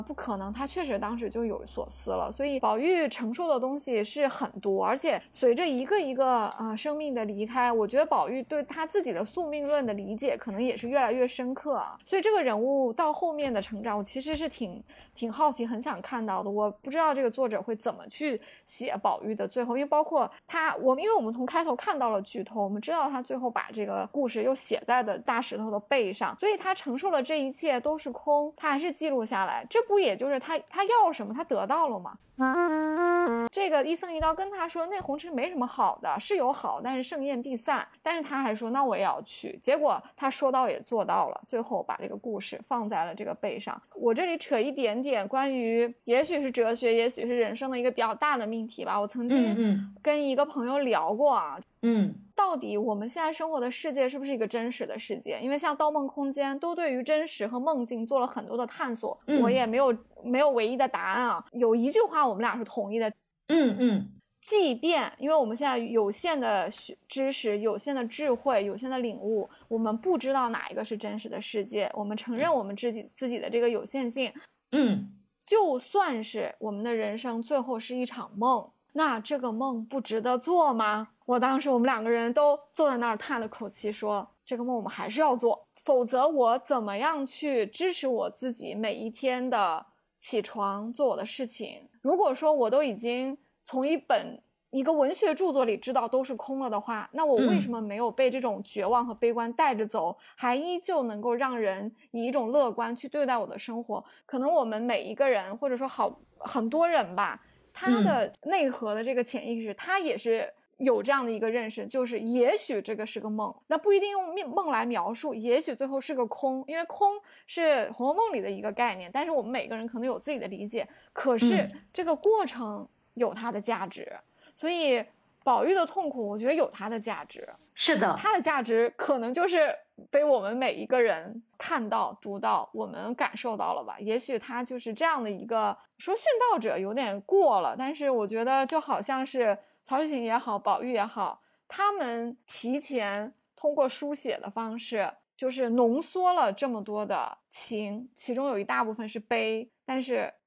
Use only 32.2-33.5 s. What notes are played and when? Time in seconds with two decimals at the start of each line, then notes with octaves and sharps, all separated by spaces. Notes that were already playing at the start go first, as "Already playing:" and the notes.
32.38 C4
32.54 F4
32.68 D#4
32.97 F4
33.27 A#3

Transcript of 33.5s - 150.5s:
这个一僧一道跟他说，那红尘没什么好的，是有好，但是盛宴必散，但是他。还说：“那我也要去。”结果他说到也做到了，最后把这个故事放在了这个背上。我这里扯一点点关于，也许是哲学，也许是人生的一个比较大的命题吧。我曾经跟一个朋友聊过啊，嗯，到底我们现在生活的世界是不是一个真实的世界？因为像《盗梦空间》都对于真实和梦境做了很多的探索，我也没有没有唯一的答案啊。有一句话我们俩是同意的，嗯嗯。即便因为我们现在有限的学知识、有限的智慧、有限的领悟，我们不知道哪一个是真实的世界。我们承认我们自己自己的这个有限性。嗯，就算是我们的人生最后是一场梦，那这个梦不值得做吗？我当时我们两个人都坐在那儿叹了口气，说这个梦我们还是要做，否则我怎么样去支持我自己每一天的起床做我的事情？如果说我都已经。从一本一个文学著作里知道都是空了的话，那我为什么没有被这种绝望和悲观带着走，还依旧能够让人以一种乐观去对待我的生活？可能我们每一个人，或者说好很多人吧，他的内核的这个潜意识，他也是有这样的一个认识，就是也许这个是个梦，那不一定用梦梦来描述，也许最后是个空，因为空是《红楼梦》里的一个概念，但是我们每个人可能有自己的理解，可是这个过程。有它的价值，所以宝玉的痛苦，我觉得有它的价值。是的，它的价值可能就是被我们每一个人看到、读到，我们感受到了吧？也许他就是这样的一个说殉道者有点过了，但是我觉得就好像是曹雪芹也好，宝玉也好，他们提前通过书写的方式，就是浓缩了这么多的情，其中有一大部分是悲，但是。